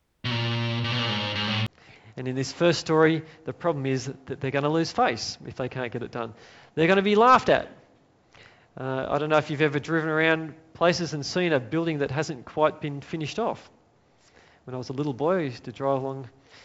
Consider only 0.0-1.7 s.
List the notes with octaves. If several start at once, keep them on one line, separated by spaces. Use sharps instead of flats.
B2
A#2
A#2
B2
A#2
G#2
G#2
A2